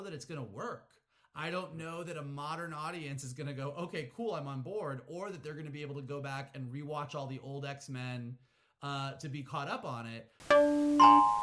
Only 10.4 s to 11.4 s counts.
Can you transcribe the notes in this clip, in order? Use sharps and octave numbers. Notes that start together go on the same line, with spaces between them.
D4 D5
G#5 A#5 C6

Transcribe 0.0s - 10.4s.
that it's going to work I don't know that a modern audience is going to go, okay, cool, I'm on board, or that they're going to be able to go back and rewatch all the old X Men uh, to be caught up on it.